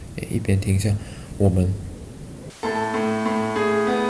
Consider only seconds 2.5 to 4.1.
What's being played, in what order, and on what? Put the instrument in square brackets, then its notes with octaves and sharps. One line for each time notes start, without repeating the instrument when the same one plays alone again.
[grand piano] A2 A4
A2
A2
A2 G#4
B3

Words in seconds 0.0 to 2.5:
一边听一下我们